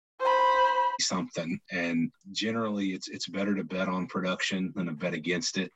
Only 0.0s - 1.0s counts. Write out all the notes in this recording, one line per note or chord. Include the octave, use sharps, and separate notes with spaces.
C5 B5